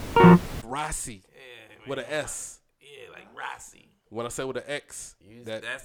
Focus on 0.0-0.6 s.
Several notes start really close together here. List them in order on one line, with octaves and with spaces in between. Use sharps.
A#4 F#4 F3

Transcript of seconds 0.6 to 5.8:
Rossi Yeah, with an S. Yeah, like Rossi. When I say with an X, You- that that's